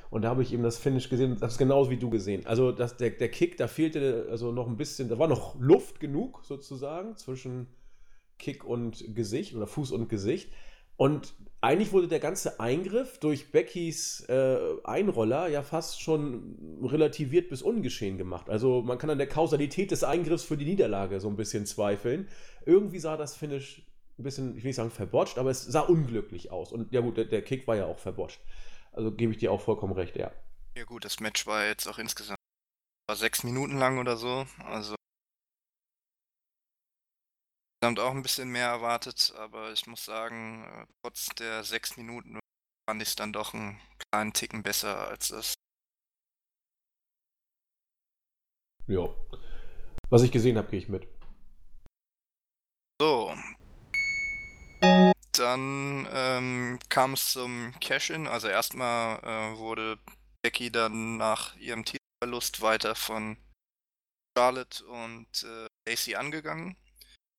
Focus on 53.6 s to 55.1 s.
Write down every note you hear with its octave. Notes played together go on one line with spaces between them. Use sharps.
C#7
F#3 D#5 G#5